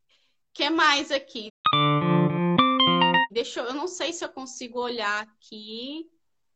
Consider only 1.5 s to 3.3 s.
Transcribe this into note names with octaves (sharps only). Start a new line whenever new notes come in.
D#6
D3 D6
F3
F3
C4 D6
C6
F3
A#5
A#5